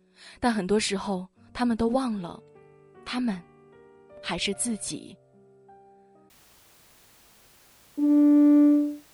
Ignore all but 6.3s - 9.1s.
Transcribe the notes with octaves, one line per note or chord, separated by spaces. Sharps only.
D4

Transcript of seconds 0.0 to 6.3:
但很多时候，她们都忘了，她们还是自己。